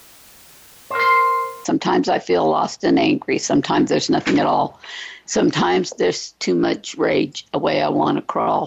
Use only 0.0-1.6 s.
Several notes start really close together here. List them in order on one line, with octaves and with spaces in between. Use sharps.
C5 A#4 C6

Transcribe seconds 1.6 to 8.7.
Sometimes I feel lost and angry. Sometimes there's nothing at all. Sometimes there's too much rage, away I want to crawl.